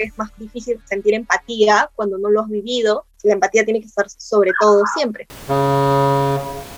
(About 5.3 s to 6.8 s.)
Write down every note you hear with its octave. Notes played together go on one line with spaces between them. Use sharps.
C#3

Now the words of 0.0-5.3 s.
es más difícil sentir empatía cuando no lo has vivido la empatía tiene que estar sobre todo siempre.